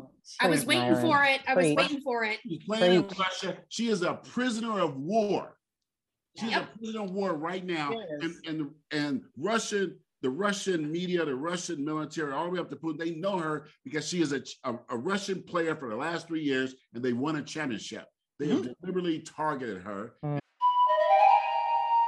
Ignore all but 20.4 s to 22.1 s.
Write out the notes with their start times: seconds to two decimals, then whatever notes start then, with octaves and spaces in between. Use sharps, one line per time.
20.60 B5
20.87 D#5
20.98 E5
21.08 G5
21.18 G#5
21.27 A#5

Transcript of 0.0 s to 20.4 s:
Oh. I was waiting for it. I was waiting for it. She's playing in Russia. She is a prisoner of war. She's yep. a prisoner of war right now, and and and Russian the Russian media, the Russian military, all the way up to Putin, they know her because she is a, a, a Russian player for the last three years and they won a championship. They mm-hmm. have deliberately targeted her, mm.